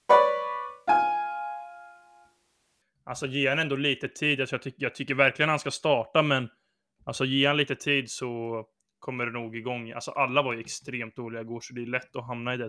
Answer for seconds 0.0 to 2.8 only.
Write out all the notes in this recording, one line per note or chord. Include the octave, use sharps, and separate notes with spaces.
B4 C#5 D5 B5
F4 G#5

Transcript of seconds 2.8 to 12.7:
alltså ge han ändå lite tid. Alltså, jag, tycker, jag tycker verkligen han ska starta, men alltså ge han lite tid så kommer det nog igång. Alltså alla var ju extremt dåliga igår, så det är lätt att hamna i det